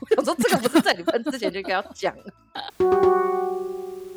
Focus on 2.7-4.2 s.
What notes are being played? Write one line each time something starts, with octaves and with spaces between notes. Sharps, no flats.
F#4
G4
F#4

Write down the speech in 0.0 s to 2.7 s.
我想说这个不是在你喷之前就应该要讲，